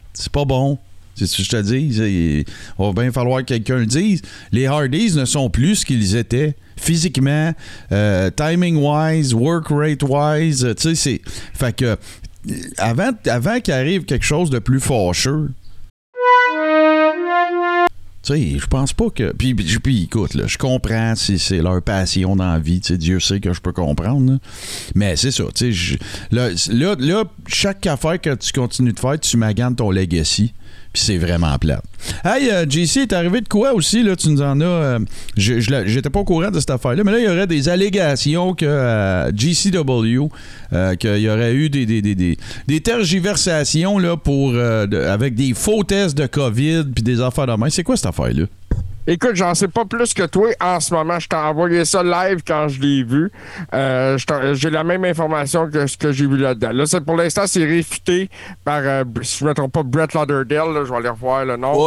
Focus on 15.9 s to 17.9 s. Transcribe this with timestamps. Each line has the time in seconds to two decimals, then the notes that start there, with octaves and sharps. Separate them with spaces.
16.16 B4
16.49 D#4
17.13 F4
17.46 F4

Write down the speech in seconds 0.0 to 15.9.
C'est pas bon. C'est ce que je te dis. Il va bien falloir que quelqu'un le dise. Les Hardys ne sont plus ce qu'ils étaient physiquement, euh, timing-wise, work rate-wise. euh, Tu sais, c'est. Fait que. euh, Avant, avant qu'il quelque chose de plus fâcheux,